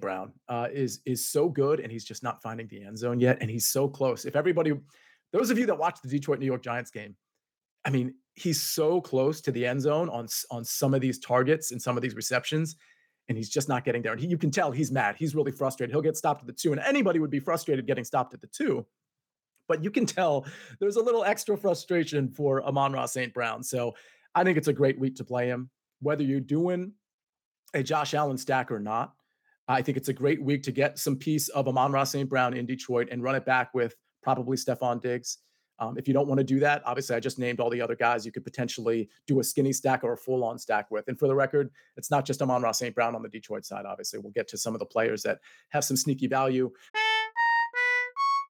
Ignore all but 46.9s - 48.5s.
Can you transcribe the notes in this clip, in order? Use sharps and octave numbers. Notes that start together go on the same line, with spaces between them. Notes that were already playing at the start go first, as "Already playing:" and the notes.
A4
A#5
B4
C#6